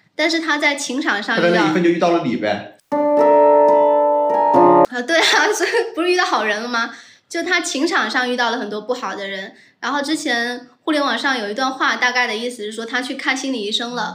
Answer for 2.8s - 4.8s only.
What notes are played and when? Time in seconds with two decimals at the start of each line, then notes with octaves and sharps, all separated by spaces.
2.92 D4
3.17 A4 A#4 E5
3.68 B4
4.29 A#4 G#5
4.53 C#3 F3 C#4 D4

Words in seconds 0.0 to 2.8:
但是他在情场上遇到他的那一，份就遇到了你呗。